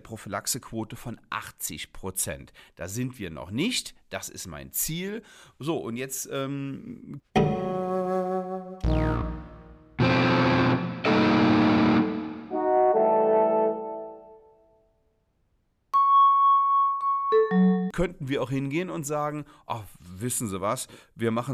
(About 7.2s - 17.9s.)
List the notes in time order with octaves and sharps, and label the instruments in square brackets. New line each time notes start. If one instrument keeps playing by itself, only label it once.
[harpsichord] C#2 G2 D3 [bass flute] F#3
[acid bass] A#1 [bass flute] D#3
[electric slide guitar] B2 F3 C4
G3 A3 A#3 D#4 A4 D#5
[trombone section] D#4 F#4
E3 G3 A3 A4
[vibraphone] C#6
C#6
A4
F#3